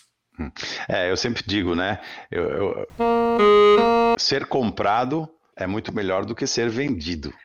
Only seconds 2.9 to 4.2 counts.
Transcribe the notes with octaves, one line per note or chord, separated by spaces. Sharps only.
A#3
G#3
A#3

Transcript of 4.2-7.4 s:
ser comprado é muito melhor do que ser vendido,